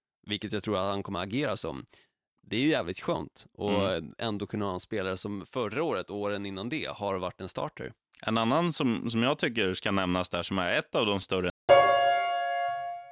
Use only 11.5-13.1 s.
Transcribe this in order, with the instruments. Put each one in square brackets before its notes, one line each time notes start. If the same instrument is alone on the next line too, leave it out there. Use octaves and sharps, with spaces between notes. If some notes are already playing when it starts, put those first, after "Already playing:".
[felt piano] C#5 F5